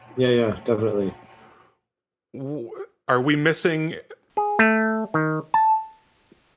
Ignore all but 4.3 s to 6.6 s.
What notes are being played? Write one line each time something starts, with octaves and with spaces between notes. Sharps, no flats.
G#4
A3
D#3
A5